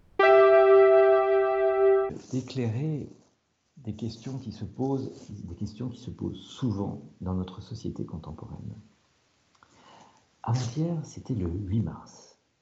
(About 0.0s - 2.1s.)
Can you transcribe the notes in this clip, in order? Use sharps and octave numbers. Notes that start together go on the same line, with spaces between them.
G4 E5